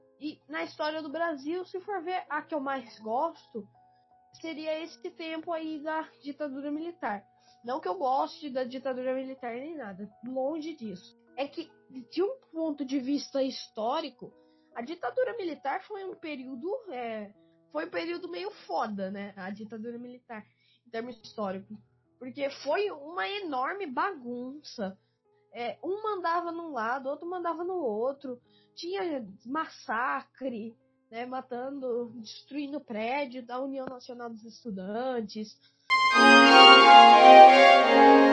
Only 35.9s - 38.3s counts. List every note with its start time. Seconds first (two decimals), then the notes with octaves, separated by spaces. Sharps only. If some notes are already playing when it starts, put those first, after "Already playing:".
Already playing: C6
36.14 A#3 C#4 F4 G#4 D#6 G6
36.48 C4 G4 C#6 F6
36.81 A#3 F4 G#4 F5 G#5
37.15 C4 G4 D#5 G5
37.49 C4 G4 C#5 F5
37.83 A#3 C#4 G#4 C5 D#5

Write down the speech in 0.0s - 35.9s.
E na história do Brasil, se for ver a que eu mais gosto, seria esse tempo aí da ditadura militar. Não que eu goste da ditadura militar nem nada, longe disso. É que, de um ponto de vista histórico, a ditadura militar foi um período é, foi um período meio foda, né? A ditadura militar, em termos históricos. Porque foi uma enorme bagunça. É, um mandava num lado, outro mandava no outro. Tinha massacre, né? Matando, destruindo prédio da União Nacional dos Estudantes.